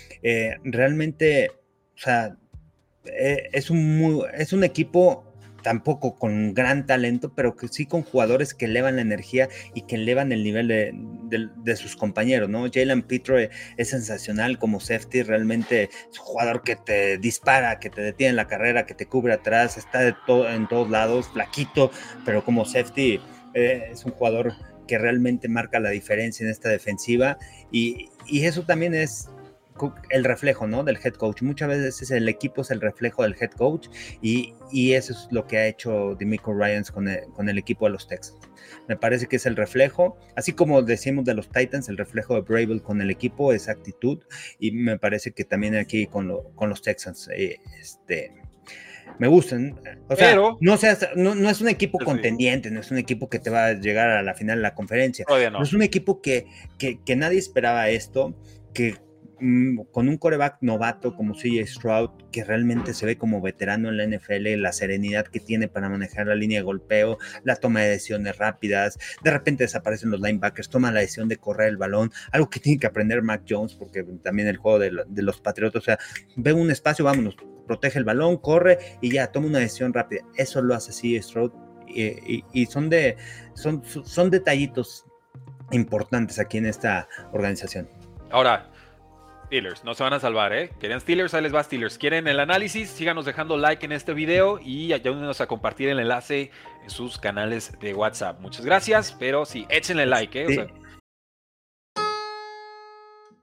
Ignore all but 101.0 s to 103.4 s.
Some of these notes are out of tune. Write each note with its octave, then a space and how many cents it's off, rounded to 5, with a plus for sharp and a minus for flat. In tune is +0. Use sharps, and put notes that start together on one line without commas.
G#4 +35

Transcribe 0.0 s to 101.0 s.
eh, realmente, o sea, eh, es, un es un equipo tampoco con gran talento, pero que sí con jugadores que elevan la energía y que elevan el nivel de, sus compañeros, ¿no? Jalen Petro es sensacional como safety, realmente es un jugador que te dispara, que te detiene la carrera, que te cubre atrás, está de todo en todos lados, flaquito, pero como safety eh, es un jugador que realmente marca la diferencia en esta defensiva y, y eso también es el reflejo, ¿no? Del head coach. Muchas veces el equipo es el reflejo del head coach y, eso es lo que ha hecho Demico Ryans con el, con el equipo de los Texans. Me parece que es el reflejo, así como decimos de los Titans, el reflejo de Bravel con el equipo, esa actitud y me parece que también aquí con, con los Texans, eh, este, me gustan. O sea, no, no, es un equipo contendiente, no es un equipo que te va a llegar a la final de la conferencia. no. Es un equipo que, que, que nadie esperaba esto, que con un coreback novato como CJ Stroud, que realmente se ve como veterano en la NFL, la serenidad que tiene para manejar la línea de golpeo, la toma de decisiones rápidas, de repente desaparecen los linebackers, toma la decisión de correr el balón, algo que tiene que aprender Mac Jones, porque también el juego de, los Patriotas, o sea, ve un espacio, vámonos, protege el balón, corre y ya, toma una decisión rápida. Eso lo hace CJ Stroud y, son, de, son, son detallitos importantes aquí en esta organización. Ahora, Steelers, no se van a salvar, ¿eh? Querían Steelers, ahí les va Steelers. ¿Quieren el análisis? Síganos dejando like en este video y ayúdenos a compartir el enlace en sus canales de WhatsApp. Muchas gracias, pero sí, échenle like, ¿eh?